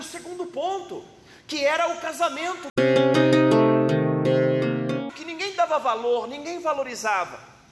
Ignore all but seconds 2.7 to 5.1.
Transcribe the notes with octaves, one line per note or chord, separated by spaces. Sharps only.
C3 C#4
C#4
C3 D#4
D#4
A3
D#3
C3
A#3
C#4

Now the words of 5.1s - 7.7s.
que ninguém dava valor, ninguém valorizava.